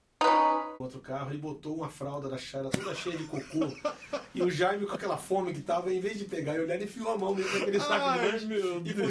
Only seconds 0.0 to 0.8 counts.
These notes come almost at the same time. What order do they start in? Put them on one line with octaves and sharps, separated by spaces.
D#4 B4 C#4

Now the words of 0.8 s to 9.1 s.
outro carro, ele botou uma fralda da Shayla toda cheia de cocô. e o Jaime, com aquela fome que tava, em vez de pegar e olhar, ele enfiou a mão dentro daquele saco de Ai, lanche meu e Deus.